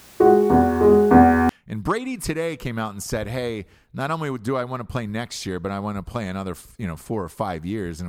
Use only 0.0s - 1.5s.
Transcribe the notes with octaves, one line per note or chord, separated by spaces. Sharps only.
G#3 F#4
E2
G#3
E2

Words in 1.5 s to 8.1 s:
And Brady today came out and said, "Hey, not only do I want to play next year, but I want to play another, you know, four or five years." And